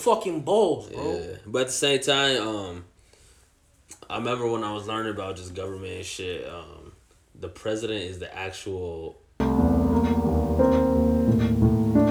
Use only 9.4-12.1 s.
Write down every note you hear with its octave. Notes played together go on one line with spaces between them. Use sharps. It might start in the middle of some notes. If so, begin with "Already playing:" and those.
Already playing: C2 A3
E2
A#3
D#2
A#3 C4
D#2
A2
A2
A3 D4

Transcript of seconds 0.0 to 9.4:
fucking balls, bro. Yeah, but at the same time, um, I remember when I was learning about just government and shit. Um, the president is the actual